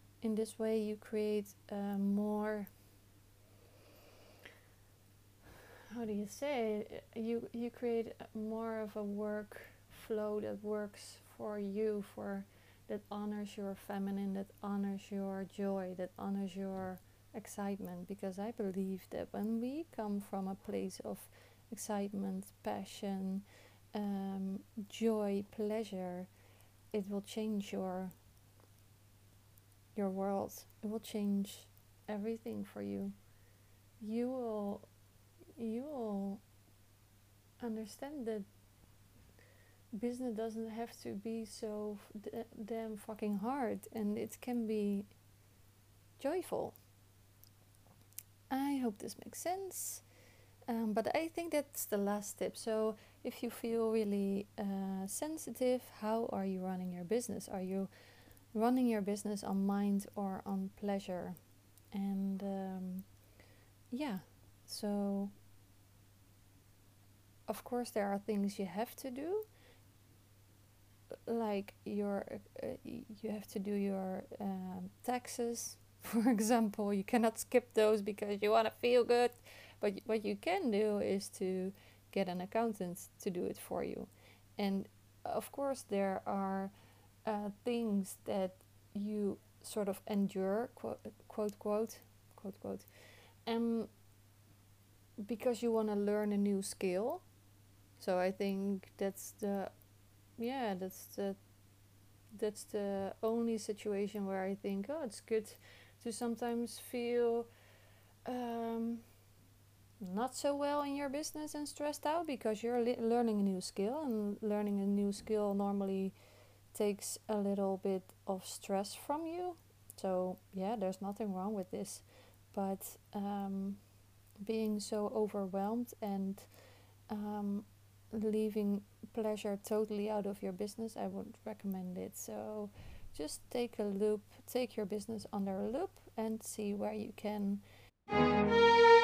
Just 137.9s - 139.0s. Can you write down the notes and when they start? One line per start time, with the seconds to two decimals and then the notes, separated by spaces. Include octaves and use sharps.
138.11 E2 D#3 G#3 B3 G#4
138.48 A#4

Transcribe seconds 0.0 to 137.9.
in this way, you create uh, more how do you say you you create more of a work flow that works for you for that honors your feminine that honors your joy that honors your excitement because i believe that when we come from a place of excitement passion um, joy pleasure it will change your your world it will change everything for you you will you will understand that business doesn't have to be so d- damn fucking hard and it can be joyful. I hope this makes sense. Um, but I think that's the last tip. So, if you feel really uh, sensitive, how are you running your business? Are you running your business on mind or on pleasure? And um, yeah, so of course there are things you have to do like your uh, you have to do your um, taxes for example you cannot skip those because you want to feel good. But what you can do is to get an accountant to do it for you. And of course there are uh, things that you sort of endure quote quote quote quote quote um, because you want to learn a new skill. So I think that's the yeah, that's the that's the only situation where I think, oh, it's good to sometimes feel um, not so well in your business and stressed out because you're learning a new skill, and learning a new skill normally takes a little bit of stress from you. So, yeah, there's nothing wrong with this, but um, being so overwhelmed and um, leaving pleasure totally out of your business, I wouldn't recommend it. So just take a loupe, take your business under a loupe and see where you can